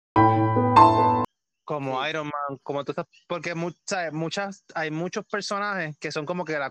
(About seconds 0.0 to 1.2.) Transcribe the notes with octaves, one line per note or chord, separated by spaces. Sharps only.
A2 G5 B5
A2
B3
E4 A5 C6
B3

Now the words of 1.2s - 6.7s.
como Sí. Iron Man, como tú estás, porque muchas, hay muchos personajes que son como que la